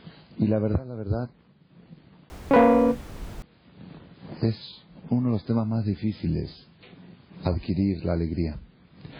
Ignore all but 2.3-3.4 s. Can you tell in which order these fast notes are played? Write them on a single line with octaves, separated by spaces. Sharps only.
C#4 B4 A#3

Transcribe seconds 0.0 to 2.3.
y la verdad, la verdad,